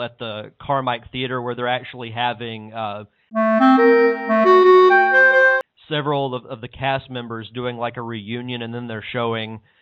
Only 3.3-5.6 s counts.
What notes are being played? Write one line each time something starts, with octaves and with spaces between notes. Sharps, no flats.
A3
C4
A#4
A3
F#4
F#4
G5
C5
C5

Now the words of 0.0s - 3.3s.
at the Carmike Theater where they're actually having uh,